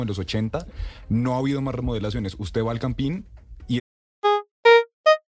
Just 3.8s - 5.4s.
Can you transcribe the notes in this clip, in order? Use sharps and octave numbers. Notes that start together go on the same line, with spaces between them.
G#4
A#4
D#5